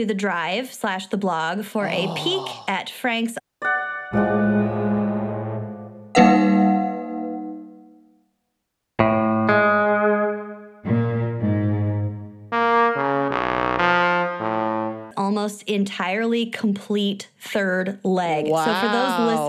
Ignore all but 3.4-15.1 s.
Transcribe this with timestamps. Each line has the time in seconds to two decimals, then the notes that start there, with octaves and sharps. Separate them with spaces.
3.62 D5 F#5
4.13 A2 F3 G#3 D5 F#5
6.15 G3 A#3 D#4 B4 F5 F#5
9.00 A2
9.49 G#3
10.86 A#2
11.41 G#2
12.52 A#3
12.96 C#3
13.31 B1
13.79 F3
14.40 A2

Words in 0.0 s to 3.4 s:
the drive slash the blog for a peek at Frank's